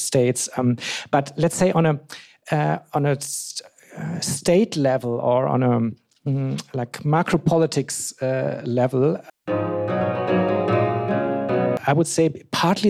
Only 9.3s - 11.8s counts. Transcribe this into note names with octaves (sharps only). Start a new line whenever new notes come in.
G#2 F3 G#3
B2 F#3 D#4
C#4
B3
G#2 F#3 A#3
G#3
A#2 G#3 A#3
C#3 G#3
B2 F#3 B3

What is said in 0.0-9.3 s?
States. Um, but let's say on a uh, on a uh, state level or on a mm, like macro politics uh, level,